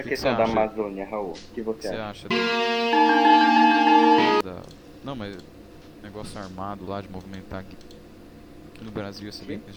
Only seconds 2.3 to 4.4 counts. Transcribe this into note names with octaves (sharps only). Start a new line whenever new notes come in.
A#3 F#4
D#4
D4
D#4
D4
D#4
D4
D#4
D#4
G#3 F4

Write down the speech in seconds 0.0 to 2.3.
a o que questão você da acha? Amazônia, Raul? O que O você que você acha? acha